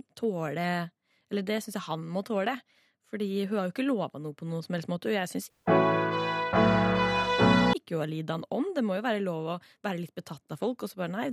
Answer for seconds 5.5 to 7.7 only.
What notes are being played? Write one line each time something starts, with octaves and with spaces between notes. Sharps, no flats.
A2 E3 A3 C#4 F#4 B4
B4
B1 A2 A3 B4
B4
B1 B2 F#3 A3 C#4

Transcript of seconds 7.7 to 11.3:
ikke hun har lidd han om. Det må jo være lov å være litt betatt av folk, og så bare nei,